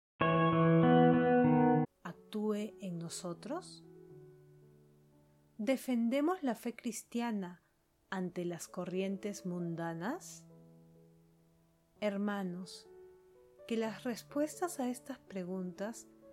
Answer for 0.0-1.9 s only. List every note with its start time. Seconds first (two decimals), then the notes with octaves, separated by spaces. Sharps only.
0.21 E3 C#5
0.53 E3
0.83 B3
1.14 B3
1.44 D#3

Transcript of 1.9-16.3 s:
actúe en nosotros? ¿Defendemos la fe cristiana ante las corrientes mundanas? Hermanos, que las respuestas a estas preguntas